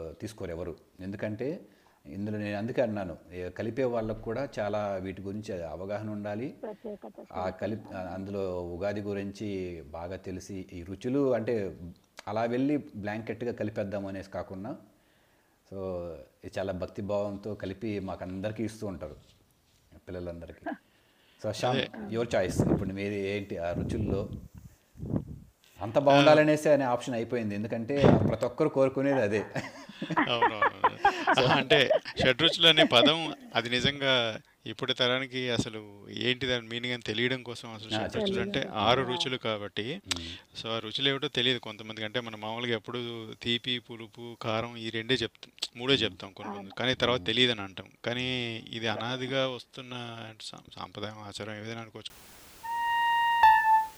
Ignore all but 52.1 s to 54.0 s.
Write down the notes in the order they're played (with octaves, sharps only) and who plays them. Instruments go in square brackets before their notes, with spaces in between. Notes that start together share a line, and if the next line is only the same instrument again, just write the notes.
[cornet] A#5
[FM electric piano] A5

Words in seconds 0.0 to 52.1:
తీసుకోరు ఎవరు. ఎందుకంటే ఇందులో నేను అందుకే అన్నాను కలిపే వాళ్ళకు కూడా చాలా వీటి గురించి అవగాహన ఉండాలి. ఆ కలిపి అందులో ఉగాది గురించి బాగా తెలిసి ఈ రుచులు అంటే అలా వెళ్ళి బ్లాంకెట్గా కలిపేద్దాం అనేసి కాకుండా సో ఇది చాలా భక్తి భావంతో కలిపి మాకు అందరికీ ఇస్తూ ఉంటారు పిల్లలందరికీ. So Shyam your choice. ఇప్పుడు మీరు ఏంటి ఆ రుచుల్లో? అంత బాగుండాలనేసి అనే ఆప్షన్ అయిపోయింది. ఎందుకంటే ప్రతి ఒక్కరు కోరుకునేది అదే. అవునవును. అంటే షడ్రుచులు అనే పదం అది నిజంగా ఇప్పుడు తరానికి అసలు ఏంటి దాని మీనింగ్ అని తెలియడం కోసం అసలు షడ్రుచులు అంటే ఆరు రుచులు కాబట్టి. సో ఆ రుచులు ఏమిటో తెలియదు కొంతమందికి. అంటే మనం మామూలుగా ఎప్పుడు తీపి పులుపు కారం ఈ రెండే చెప్తాం. మూడే చెప్తాం కొన్ని మంది. కానీ తర్వాత తెలియదు అని అంటాం. కానీ ఇది అనాదిగా వస్తున్న సా- సాంప్రదాయం ఆచారం ఏదైనా అనుకోవచ్చు.